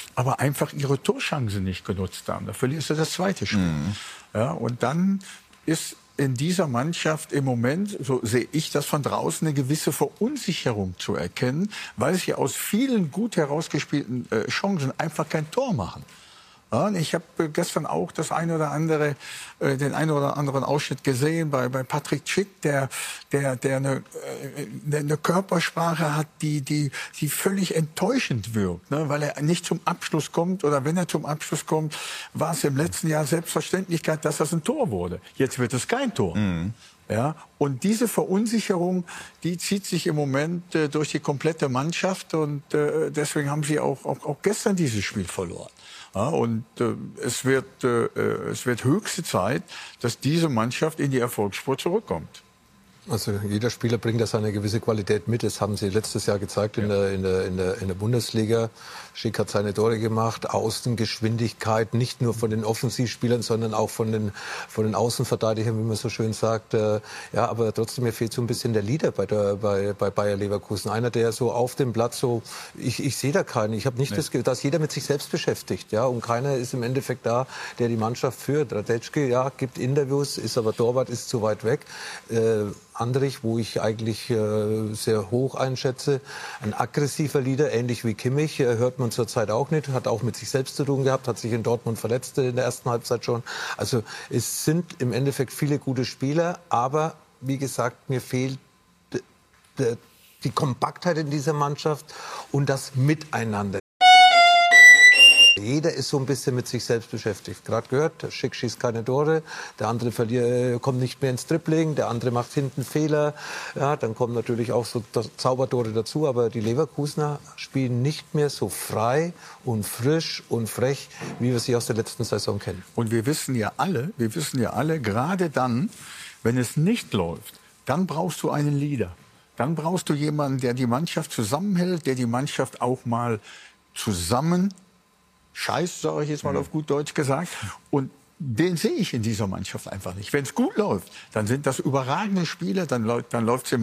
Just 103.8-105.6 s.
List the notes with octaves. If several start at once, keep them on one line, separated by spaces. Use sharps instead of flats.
F#5
F5
B6
F7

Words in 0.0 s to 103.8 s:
aber einfach ihre Torchancen nicht genutzt haben. Da verlierst du das zweite Spiel. Mhm. Ja, und dann ist in dieser Mannschaft im Moment, so sehe ich das von draußen, eine gewisse Verunsicherung zu erkennen, weil sie aus vielen gut herausgespielten äh, Chancen einfach kein Tor machen. Ja, ich habe äh, gestern auch das eine oder andere, äh, den einen oder anderen Ausschnitt gesehen bei, bei Patrick Schick, der, der, der eine, äh, eine Körpersprache hat, die, die, die völlig enttäuschend wirkt, ne? weil er nicht zum Abschluss kommt oder wenn er zum Abschluss kommt, war es im letzten Jahr Selbstverständlichkeit, dass das ein Tor wurde. Jetzt wird es kein Tor. Mhm. Ja, und diese Verunsicherung, die zieht sich im Moment äh, durch die komplette Mannschaft und äh, deswegen haben sie auch, auch, auch gestern dieses Spiel verloren. Ja, und äh, es, wird, äh, es wird höchste Zeit, dass diese Mannschaft in die Erfolgsspur zurückkommt. Also jeder Spieler bringt da seine gewisse Qualität mit. Das haben sie letztes Jahr gezeigt in, der, in, der, in, der, in der Bundesliga. Schick hat seine Tore gemacht. Außengeschwindigkeit, nicht nur von den Offensivspielern, sondern auch von den, von den Außenverteidigern, wie man so schön sagt. Äh, ja, aber trotzdem, mir fehlt so ein bisschen der Leader bei, der, bei, bei Bayer Leverkusen. Einer, der so auf dem Platz so, ich, ich sehe da keinen. Ich habe nicht nee. das Gefühl, dass jeder mit sich selbst beschäftigt. Ja, und keiner ist im Endeffekt da, der die Mannschaft führt. Radetzky, ja, gibt Interviews, ist aber Torwart, ist zu weit weg. Äh, Andrich, wo ich eigentlich äh, sehr hoch einschätze. Ein aggressiver Leader, ähnlich wie Kimmich, äh, hört man zurzeit auch nicht, hat auch mit sich selbst zu tun gehabt, hat sich in Dortmund verletzt in der ersten Halbzeit schon. Also es sind im Endeffekt viele gute Spieler, aber wie gesagt, mir fehlt die Kompaktheit in dieser Mannschaft und das Miteinander.